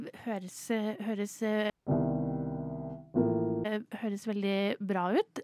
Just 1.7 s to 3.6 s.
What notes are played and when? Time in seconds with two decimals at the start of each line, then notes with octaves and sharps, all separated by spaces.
1.87 C2 C3 D#3 G3 B3
3.14 A1 A2 F3 A#3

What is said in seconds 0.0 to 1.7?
høres, høres,